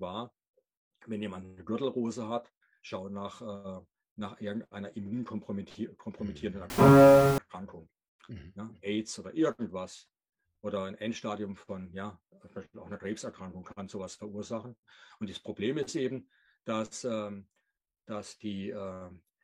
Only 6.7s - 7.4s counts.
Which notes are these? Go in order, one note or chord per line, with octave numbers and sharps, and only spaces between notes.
C#3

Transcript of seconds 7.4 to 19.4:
Erkrankung. Mhm. Ja, AIDS oder irgendwas oder ein Endstadium von, ja, auch einer Krebserkrankung kann sowas verursachen. Und das Problem ist eben, dass, ähm, dass die, äh,